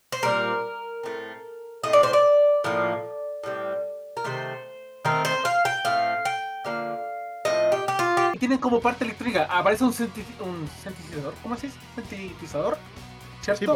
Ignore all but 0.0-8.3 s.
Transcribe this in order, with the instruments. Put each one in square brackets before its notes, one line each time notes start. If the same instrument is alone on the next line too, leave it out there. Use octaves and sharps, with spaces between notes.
[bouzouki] C5
A#2 G3 C4 A#4
A2 A3 C4
A2 A3 C4 D#5
D5
C5
D5
A2 F3 A#3
A2 G3 C4
A#4
C3 D#3 A3 C5
D#3 A3 C4 A#4
C5
F5
G5
A2 A3 C4 F5
G5
D3 F3 A#3 F5
A2 F3 A3 C4 D#5
G4
G4
F4
G4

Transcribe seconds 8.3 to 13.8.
y tienen como parte electrónica. Aparece un, un sintetizador, ¿cómo se dice? Sintetizador, ¿cierto?